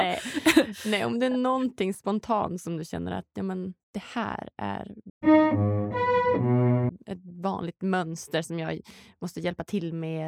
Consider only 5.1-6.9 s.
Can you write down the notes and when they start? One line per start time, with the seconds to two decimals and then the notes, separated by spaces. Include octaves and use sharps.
5.25 D#4
5.56 G#2
5.95 B4
6.41 B2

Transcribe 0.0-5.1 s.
Nej. Nej, om det är någonting spontant som du känner att ja, men, det här är